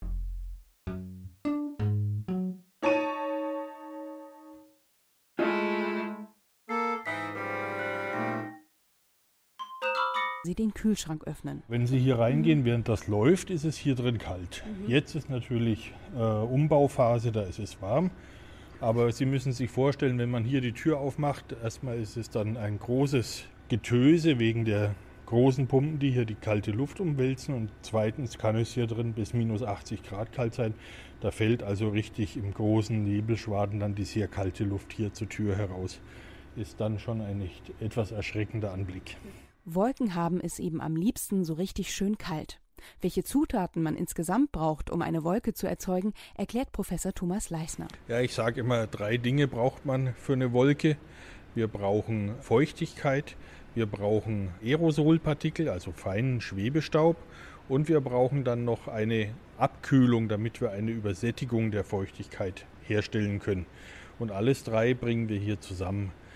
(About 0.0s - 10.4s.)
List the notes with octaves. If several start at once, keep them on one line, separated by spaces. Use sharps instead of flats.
F1
F#2
D4
G#2
F#3
D#4 C#5 A5 C#6 D#7
G#3 A3 E4 F4 G#4 D#5
A#3 A4 C7
G#2 E3 D#4 B6
C#3 F3 G3 B4
F#6
A#2 A3 D#4 G5 A#6
C6
C5 A#5 D#6 F#6 E7
B5 C#6 D6 E6 F6
B5 D6 D#6 A6 A#6 C#7